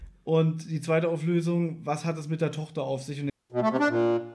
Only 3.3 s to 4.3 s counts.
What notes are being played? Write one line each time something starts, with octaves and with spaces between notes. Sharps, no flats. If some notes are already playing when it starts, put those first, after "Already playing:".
B2
A3
C3
D4
A#2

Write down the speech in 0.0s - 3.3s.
und die zweite Auflösung, was hat es mit der Tochter auf sich und Mhm.